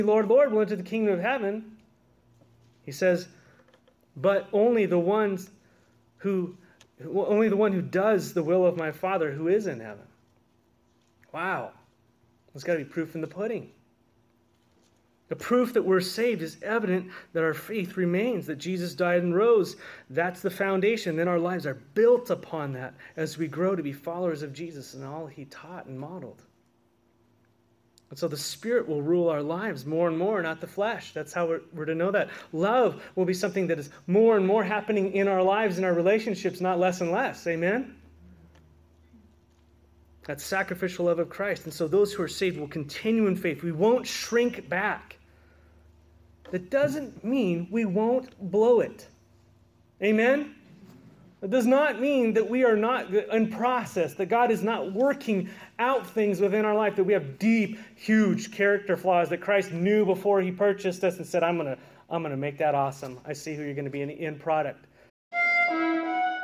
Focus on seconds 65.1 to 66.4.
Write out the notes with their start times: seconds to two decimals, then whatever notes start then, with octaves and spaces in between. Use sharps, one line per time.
65.34 F5
65.71 E4
66.06 F#5